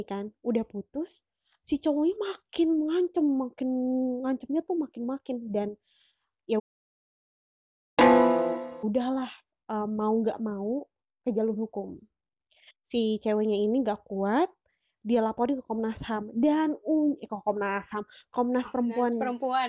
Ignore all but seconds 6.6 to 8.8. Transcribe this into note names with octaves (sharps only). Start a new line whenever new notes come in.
E3 F3 B3